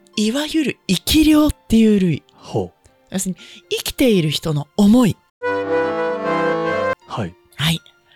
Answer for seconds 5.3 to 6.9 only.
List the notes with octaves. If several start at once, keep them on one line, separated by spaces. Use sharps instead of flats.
G2 B4
E3
B4
A3
B4
G2
E3 C5
A3
G2 C5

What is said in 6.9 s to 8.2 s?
はい。はい。